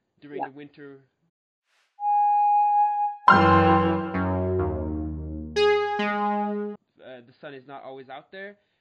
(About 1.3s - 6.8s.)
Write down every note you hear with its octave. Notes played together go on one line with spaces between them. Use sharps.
G#5
F#2 E3 G5 C6 F6 G6
F#2
D#2
G#4
G#3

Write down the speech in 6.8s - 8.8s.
uh, the sun is not always out there.